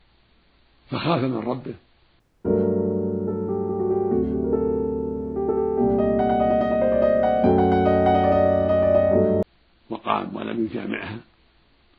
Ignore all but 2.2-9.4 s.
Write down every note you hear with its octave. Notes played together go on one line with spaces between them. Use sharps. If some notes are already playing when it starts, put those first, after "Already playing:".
G2 F#3 A3 A#4
A4
G4
G4
F#4
G4
D2 C3 F#3 A3 F#4
F#4
G4
A#4
A4
G4
A4
G4
C2 A#2 A3 G4
D#5
F#5
F#5
D#5
D#5
D#5
D#5
C5
D5
D#5
F#5
F#2 F#3 A3 G5
F#5
F#5
D#5
F#5
D#5
D5
D#5
D#5
D5
D#5
G2 F#3 A3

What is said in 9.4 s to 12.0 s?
وقام ولم يجامعها.